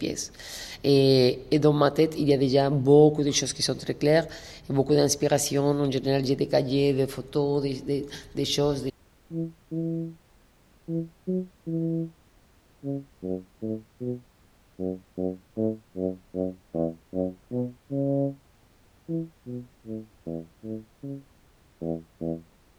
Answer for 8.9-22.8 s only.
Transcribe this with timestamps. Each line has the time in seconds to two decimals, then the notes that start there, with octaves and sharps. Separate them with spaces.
9.32 E3
9.72 E3
10.89 E3
11.28 F#3
11.67 E3
12.84 C#3
13.23 F#2
13.62 A2
14.01 B2
14.79 F#2
15.18 F#2
15.57 A2
15.97 F#2
16.35 F#2
16.74 E2
17.14 F#2
17.52 B2
17.91 C#3
19.09 E3
19.47 B2
19.86 A2
20.26 E2
20.64 A2
21.03 C#3
21.81 E2
22.21 E2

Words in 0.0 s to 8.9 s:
pièce. Et, et, dans ma tête, il y a déjà beaucoup de choses qui sont très claires, beaucoup d'inspiration. En général, j'ai des cahiers, des photos, des, des, des choses, des